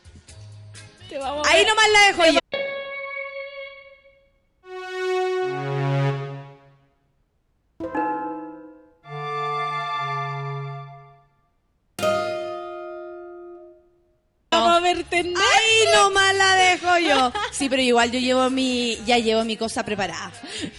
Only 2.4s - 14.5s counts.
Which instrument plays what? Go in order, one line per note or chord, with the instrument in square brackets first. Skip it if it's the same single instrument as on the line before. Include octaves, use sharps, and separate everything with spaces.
[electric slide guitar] C#5
[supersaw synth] F#4
C#3
[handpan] E4 C5
[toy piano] D#4 B4
[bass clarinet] D3 [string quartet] F5 A5 D6
[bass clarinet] C#3
[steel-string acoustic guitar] F4 D#5